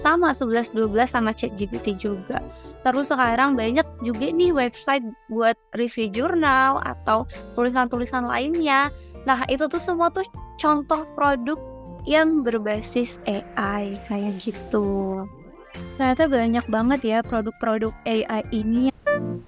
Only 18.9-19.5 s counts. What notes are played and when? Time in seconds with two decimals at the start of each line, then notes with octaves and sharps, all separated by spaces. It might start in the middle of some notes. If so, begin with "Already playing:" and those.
19.07 A#2 F3 A3 D4 D5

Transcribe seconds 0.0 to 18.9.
sama 11-12 sama ChatGPT juga. Terus sekarang banyak juga nih website buat review jurnal atau tulisan-tulisan lainnya. Nah, itu tuh semua tuh contoh produk yang berbasis AI kayak gitu. Ternyata banyak banget ya produk-produk AI ini